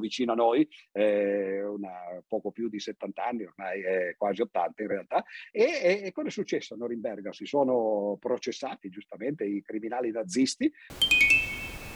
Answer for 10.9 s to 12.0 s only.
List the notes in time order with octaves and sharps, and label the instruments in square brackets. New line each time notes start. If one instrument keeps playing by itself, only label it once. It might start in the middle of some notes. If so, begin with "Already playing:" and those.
[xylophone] G7
D#7
C#7
E7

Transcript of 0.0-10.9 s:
vicino a noi, eh, una, poco più di 70 anni, ormai è quasi 80 in realtà, e, e, e cosa è successo a Norimberga? Si sono processati giustamente i criminali nazisti